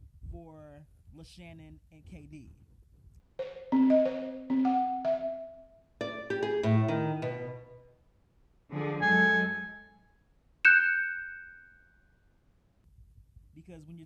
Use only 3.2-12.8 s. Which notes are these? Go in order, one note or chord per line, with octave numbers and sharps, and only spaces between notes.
C5
C4
D#5
C5
C4
F#5
E5
D5
G4
G#4
A2
D#3
B2
D3 F3 G#4
F#2 G#3 A4 G#5
F#6 G6 C#7 E7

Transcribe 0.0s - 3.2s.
for LeShannon and KD.